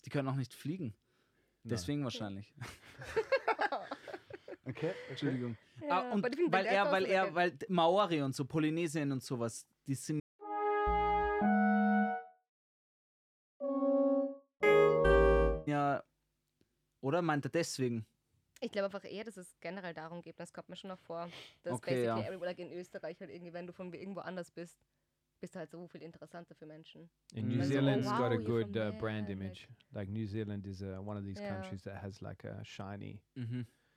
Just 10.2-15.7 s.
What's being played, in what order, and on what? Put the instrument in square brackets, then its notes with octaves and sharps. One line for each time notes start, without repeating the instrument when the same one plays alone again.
[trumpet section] D#4 G#4
[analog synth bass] A#1
[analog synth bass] G#3 [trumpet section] A#4 E5 F#5
[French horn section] C4 C#4 C#5
[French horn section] D#2 D#3 C#5 [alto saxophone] G#4
[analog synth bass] A1 [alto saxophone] G4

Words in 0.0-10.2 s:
Die können auch nicht fliegen. Deswegen wahrscheinlich. Okay. Entschuldigung. Ja, ah, und weil er, also weil er, a- weil Maori und so, Polynesien und sowas, die sind